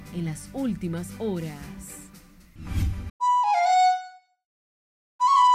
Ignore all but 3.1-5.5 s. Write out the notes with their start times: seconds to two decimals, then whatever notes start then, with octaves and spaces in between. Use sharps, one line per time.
3.21 B5
3.44 G#5
3.54 F5
3.65 F#5
5.21 B5
5.28 C#6
5.36 B5